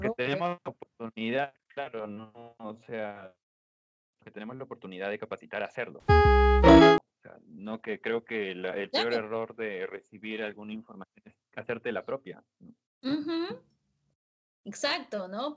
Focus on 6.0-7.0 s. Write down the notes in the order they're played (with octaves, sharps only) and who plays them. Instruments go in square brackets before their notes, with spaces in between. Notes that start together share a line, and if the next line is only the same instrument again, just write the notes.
[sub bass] D#2 [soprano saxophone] G#4
[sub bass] C2
[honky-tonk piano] E3 C#4 E4 [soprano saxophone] A#4
[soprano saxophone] G#4